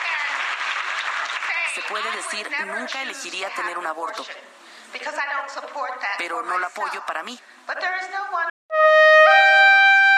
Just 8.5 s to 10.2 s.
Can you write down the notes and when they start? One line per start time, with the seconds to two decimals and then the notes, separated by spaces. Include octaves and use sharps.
8.73 D#5
9.27 G5